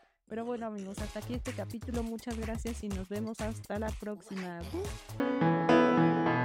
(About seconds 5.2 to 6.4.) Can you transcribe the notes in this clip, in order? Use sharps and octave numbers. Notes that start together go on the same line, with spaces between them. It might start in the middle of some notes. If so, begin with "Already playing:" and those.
Already playing: B3 C#4
E3
B3 E4
E3
B2